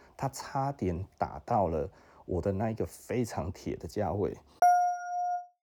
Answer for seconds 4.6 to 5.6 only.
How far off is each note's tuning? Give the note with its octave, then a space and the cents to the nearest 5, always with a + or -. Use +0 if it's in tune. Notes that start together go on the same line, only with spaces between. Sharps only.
F5 +35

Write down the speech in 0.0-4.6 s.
它差点打到了我的那一个非常铁的价位，